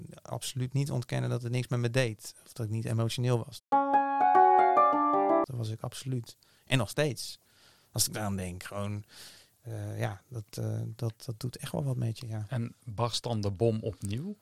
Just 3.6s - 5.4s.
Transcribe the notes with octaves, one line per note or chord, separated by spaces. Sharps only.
C#4
G#5
F#5
F#4
F5
D5
D4
G3
E4